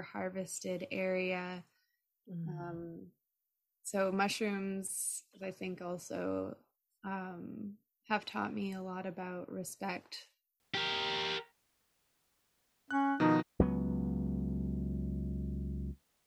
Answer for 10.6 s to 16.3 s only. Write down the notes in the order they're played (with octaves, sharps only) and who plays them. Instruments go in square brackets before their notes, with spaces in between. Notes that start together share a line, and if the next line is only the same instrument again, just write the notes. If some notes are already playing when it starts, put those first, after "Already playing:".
[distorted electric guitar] G4 A#4
[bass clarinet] C#4 [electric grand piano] F#6
[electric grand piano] B2 D#3 F3 [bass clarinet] D#4
[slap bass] C#2 F#3 B3